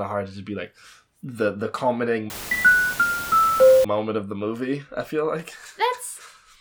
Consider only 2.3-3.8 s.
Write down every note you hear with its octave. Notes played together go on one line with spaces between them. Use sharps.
B6
F#6
F6
E6
C5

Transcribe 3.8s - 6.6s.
moment of the movie. I feel like. That's.